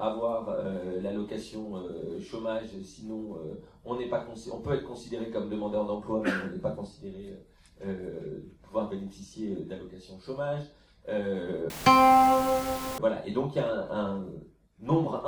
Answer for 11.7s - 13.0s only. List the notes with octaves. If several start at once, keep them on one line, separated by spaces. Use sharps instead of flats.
C4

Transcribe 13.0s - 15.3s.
voilà. Et donc il y a un, nombre